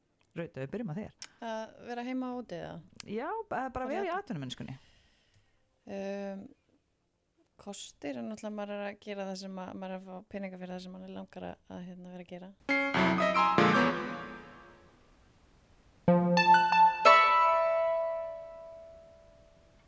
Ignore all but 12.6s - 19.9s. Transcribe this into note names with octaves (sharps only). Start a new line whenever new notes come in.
C#4 C7
C2 F2 F#3 E4
D#5 E5 D#6
G#5 A#5 C6 E6 D7
A#2 D3 F3 G#3 F4
E2 B3 C#5 D6 G6
F3
A5
F#6
A5
D5 E5 B5 C#6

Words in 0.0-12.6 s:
Raut, ef við byrjum að þér. Að vera heima úti eða? Já, bara vera í í atvinnumiskunni Um, kostir er náttúrulega maður er að gera það sem að, maður er að fá peninga fyrir það sem maður langar að, að hérna, vera að gera.